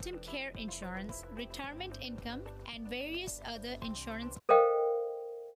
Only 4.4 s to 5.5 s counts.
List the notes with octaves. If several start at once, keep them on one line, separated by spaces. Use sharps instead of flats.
A4 A#4 C5 D#5 F5 G5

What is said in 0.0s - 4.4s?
term care insurance, retirement income, and various other insurance